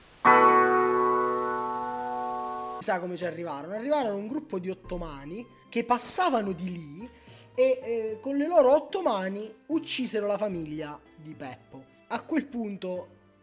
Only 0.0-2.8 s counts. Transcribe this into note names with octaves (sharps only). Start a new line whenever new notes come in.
B2 F#4 A4 B4